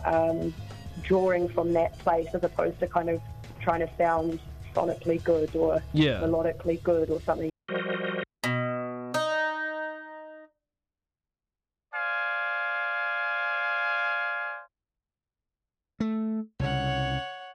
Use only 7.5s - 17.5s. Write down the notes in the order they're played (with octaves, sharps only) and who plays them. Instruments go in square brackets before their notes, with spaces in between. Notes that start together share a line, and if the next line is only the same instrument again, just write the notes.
[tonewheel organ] F3 G3 F#4 A#4 C5 D#5
[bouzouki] B2
D#4
[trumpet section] C5 D5 F5 G#5
[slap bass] A3
[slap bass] C2 C#3 [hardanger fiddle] C#5 F#5